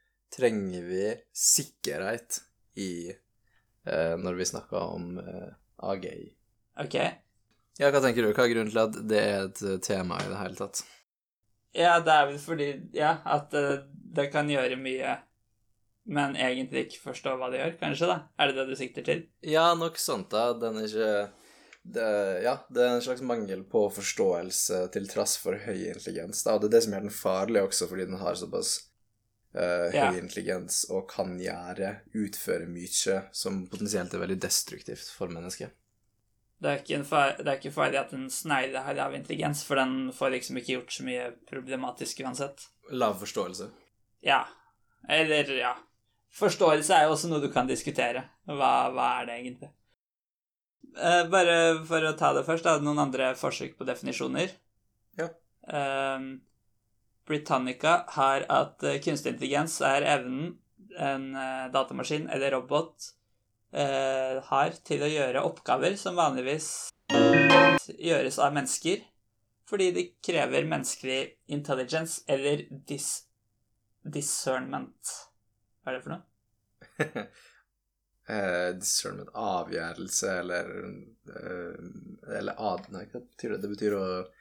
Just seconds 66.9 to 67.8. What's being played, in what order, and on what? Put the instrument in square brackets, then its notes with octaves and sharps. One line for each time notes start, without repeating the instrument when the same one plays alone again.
[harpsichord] A#2 A#5 [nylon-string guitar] C#4 E4
[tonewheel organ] D#3
[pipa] F3 F#3 C6 [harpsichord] G#5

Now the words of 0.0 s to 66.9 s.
trenger vi sikkerhet i eh, når vi snakker om eh, AGI. Ok. Ja, hva tenker du? Hva er grunnen til at det er et eh, tema i det hele tatt? Ja, det er vel fordi Ja, at uh, det kan gjøre mye, men egentlig ikke forstå hva det gjør, kanskje, da? Er det det du sikter til? Ja, nok sånt, da. Den er ikke det, Ja, det er en slags mangel på forståelse til trass for høy intelligens, da. Og det er det som gjør den farlig også, fordi den har såpass Ja. høy intelligens og kan gjøre, utføre mye som potensielt er veldig destruktivt for mennesket. Det er, ikke far, det er ikke farlig at en snegle har lav intelligens, for den får liksom ikke gjort så mye problematisk uansett. Lav forståelse. Ja. Eller, ja. Forståelse er jo også noe du kan diskutere. Hva, hva er det egentlig? Eh, bare for å ta det først, da, noen andre forsøk på definisjoner. Ja. Eh, Britannica har at eh, kunstig intelligens er evnen en datamaskin eller robot uh, har til å gjøre oppgaver som vanligvis